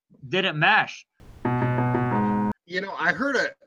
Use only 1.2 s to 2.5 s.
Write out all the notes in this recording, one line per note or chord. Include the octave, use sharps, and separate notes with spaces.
B2
B2
B2
B2
G#2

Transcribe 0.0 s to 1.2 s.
didn't mesh.